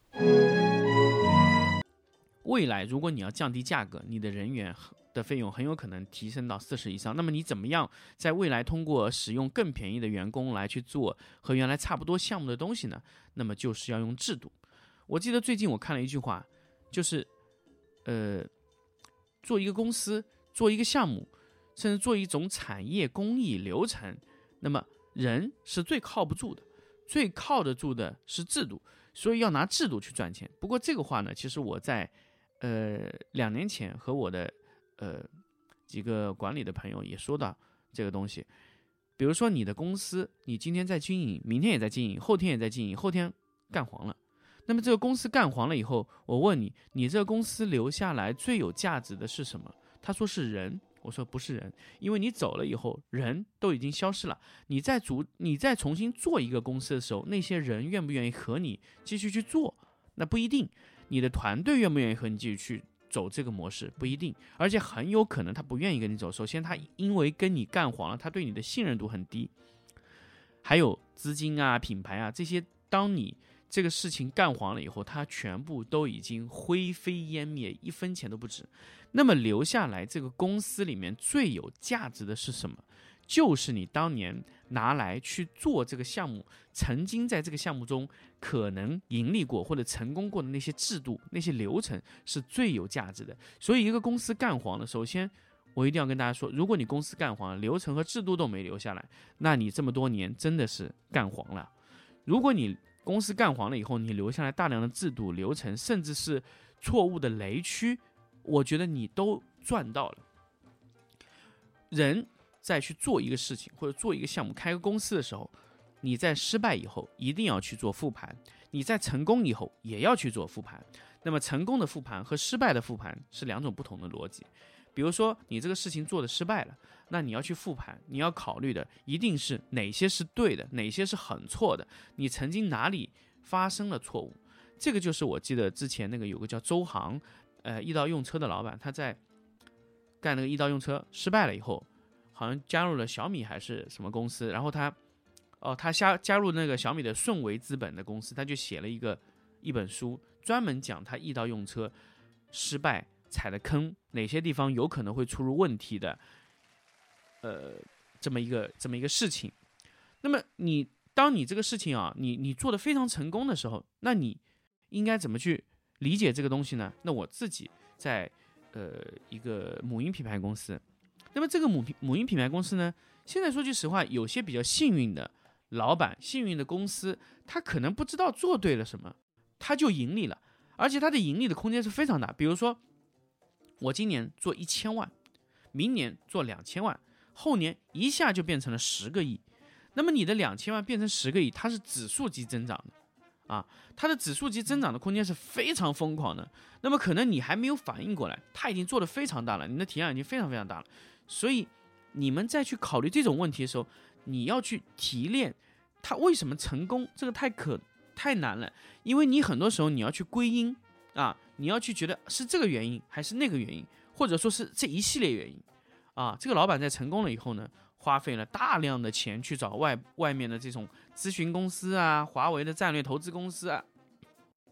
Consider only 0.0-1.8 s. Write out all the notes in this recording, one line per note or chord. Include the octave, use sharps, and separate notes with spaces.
C#3 F3 G#3 B3 G#5
A#2 G#3 C#4
A#2 G#3 C#4 B5
F#2 D#3 A#3 D#4 B5